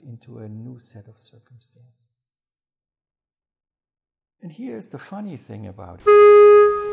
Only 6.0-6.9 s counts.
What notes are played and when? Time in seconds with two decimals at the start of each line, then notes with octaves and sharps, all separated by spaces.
6.07 G#4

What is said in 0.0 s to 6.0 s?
into a new set of circumstance. And here's the funny thing about